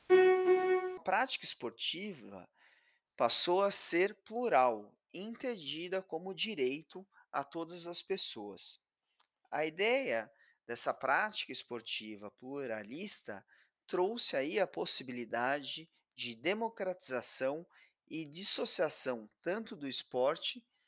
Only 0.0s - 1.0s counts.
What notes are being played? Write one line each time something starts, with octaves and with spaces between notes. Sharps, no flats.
F#4
F#4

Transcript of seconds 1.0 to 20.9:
prática esportiva passou a ser plural, entendida como direito a todas as pessoas. A ideia dessa prática esportiva pluralista trouxe aí a possibilidade de democratização e dissociação tanto do esporte